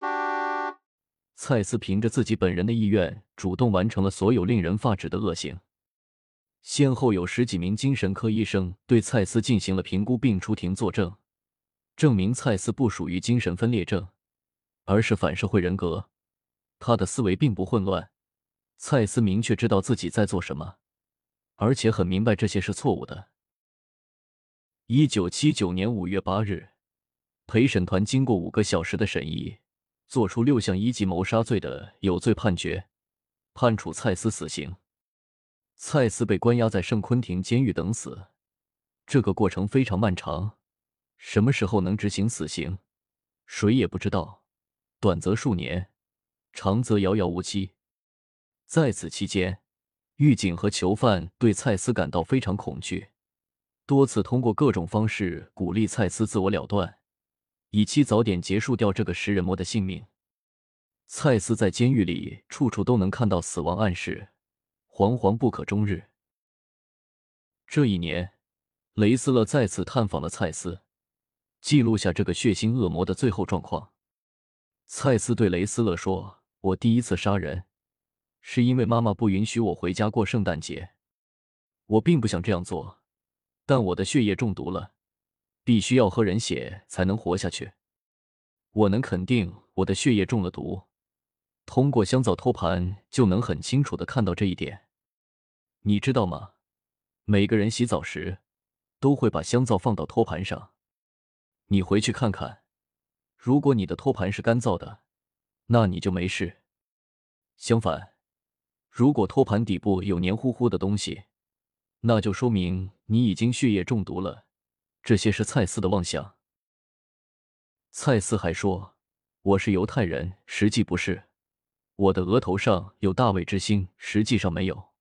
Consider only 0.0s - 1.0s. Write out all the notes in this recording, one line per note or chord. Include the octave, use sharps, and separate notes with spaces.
D4 F#4 G4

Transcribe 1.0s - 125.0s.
蔡斯凭着自己本人的意愿，主动完成了所有令人发指的恶行。先后有十几名精神科医生对蔡斯进行了评估，并出庭作证，证明蔡斯不属于精神分裂症，而是反社会人格。他的思维并不混乱，蔡斯明确知道自己在做什么。而且很明白这些是错误的。一九七九年五月八日，陪审团经过五个小时的审议，作出六项一级谋杀罪的有罪判决，判处蔡斯死刑。蔡斯被关押在圣昆廷监狱等死，这个过程非常漫长。什么时候能执行死刑，谁也不知道。短则数年，长则遥遥无期。在此期间。狱警和囚犯对蔡斯感到非常恐惧，多次通过各种方式鼓励蔡斯自我了断，以期早点结束掉这个食人魔的性命。蔡斯在监狱里处处都能看到死亡暗示，惶惶不可终日。这一年，雷斯勒再次探访了蔡斯，记录下这个血腥恶魔的最后状况。蔡斯对雷斯勒说：“我第一次杀人。”是因为妈妈不允许我回家过圣诞节，我并不想这样做，但我的血液中毒了，必须要喝人血才能活下去。我能肯定我的血液中了毒，通过香皂托盘就能很清楚的看到这一点。你知道吗？每个人洗澡时都会把香皂放到托盘上，你回去看看，如果你的托盘是干燥的，那你就没事。相反。如果托盘底部有黏糊糊的东西，那就说明你已经血液中毒了。这些是蔡斯的妄想。蔡斯还说：“我是犹太人，实际不是。我的额头上有大卫之星，实际上没有。